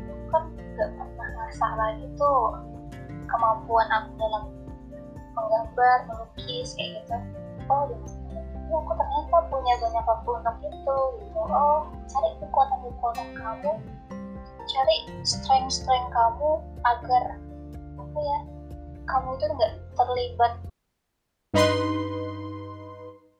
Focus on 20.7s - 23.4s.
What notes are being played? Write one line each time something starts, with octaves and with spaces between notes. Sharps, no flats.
G2 D#4 B4 C6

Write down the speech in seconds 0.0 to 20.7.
kan gak pernah ngerasa lagi tuh kemampuan aku dalam menggambar melukis kayak gitu. Oh ya aku ternyata punya banyak waktu itu gitu. Oh cari kekuatan kekuatan kamu. Cari strength strength kamu agar apa ya kamu itu nggak terlibat